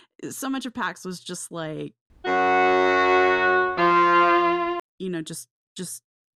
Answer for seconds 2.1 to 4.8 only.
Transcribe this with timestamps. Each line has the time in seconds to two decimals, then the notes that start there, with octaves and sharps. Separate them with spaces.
2.25 F#2 F#3 F#4
3.77 F3 F4